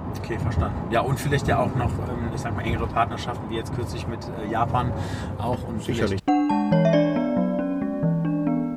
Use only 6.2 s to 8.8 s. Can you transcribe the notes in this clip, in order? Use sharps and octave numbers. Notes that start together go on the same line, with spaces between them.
D4 F#5
G#3 A5
E3 C#5
E5
D4 D5
B3
F#3
C#4
G#3
E3
D4
B3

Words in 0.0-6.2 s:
Okay, verstanden. Ja, und vielleicht ja auch noch, ähm, ich sag mal, engere Partnerschaften, wie jetzt kürzlich mit äh, Japan auch und Sicherlich.